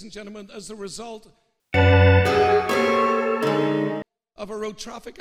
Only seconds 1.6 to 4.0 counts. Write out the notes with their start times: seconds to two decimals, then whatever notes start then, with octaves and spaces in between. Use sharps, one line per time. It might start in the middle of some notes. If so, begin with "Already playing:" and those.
1.74 F#2 B4 D5 F#5 A5
2.25 G3 F#4 G#4 D#5
2.69 A#3 G4 A4 C5 C#5
3.42 D3 G#3 D#4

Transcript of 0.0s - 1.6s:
and gentlemen, as a result